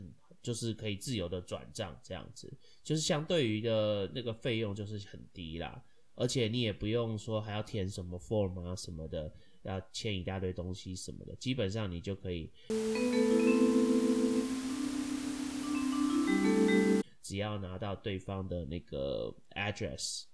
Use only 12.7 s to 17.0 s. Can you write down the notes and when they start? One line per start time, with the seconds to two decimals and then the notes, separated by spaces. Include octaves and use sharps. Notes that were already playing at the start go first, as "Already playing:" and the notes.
Already playing: A3 A4
12.95 B3 B4
13.13 A3 A4
13.31 E4
13.40 B3
13.47 C4
14.36 C4
14.70 D4
15.63 D4
15.75 C4
15.92 D4
16.10 E4
16.27 G3 G4
16.45 A3 A4
16.68 G3 G4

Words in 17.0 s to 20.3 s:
只要拿到对方的那个 address。